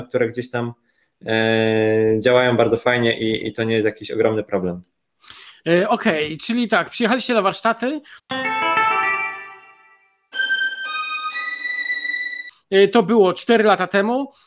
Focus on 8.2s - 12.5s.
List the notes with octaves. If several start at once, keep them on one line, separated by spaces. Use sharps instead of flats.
C4
A4
E4
A4
G4
G4
G6
D#6
B6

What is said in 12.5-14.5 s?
e, to było 4 lata temu,